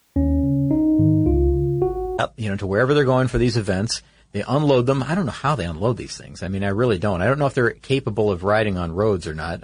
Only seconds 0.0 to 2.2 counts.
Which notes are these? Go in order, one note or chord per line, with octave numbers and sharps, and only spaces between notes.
D#2 C#4
C#3
A#1 D#4
G#2 D#3
C#2 F4
C#3
G#1 F#4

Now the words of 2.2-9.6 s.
uh, You know, to wherever they're going for these events. They unload them. I don't know how they unload these things. I mean, I really don't. I don't know if they're capable of riding on roads or not.